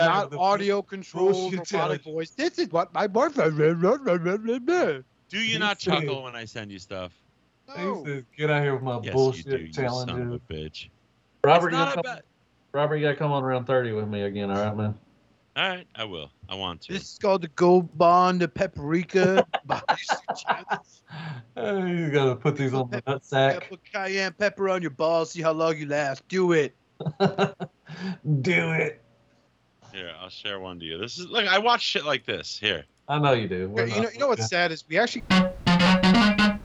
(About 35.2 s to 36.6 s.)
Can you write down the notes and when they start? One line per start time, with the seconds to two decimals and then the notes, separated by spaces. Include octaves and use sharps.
35.31 F#3
35.67 F3
35.80 F3
35.86 F#3
36.04 F#3
36.15 A#3
36.21 G#3
36.39 G#3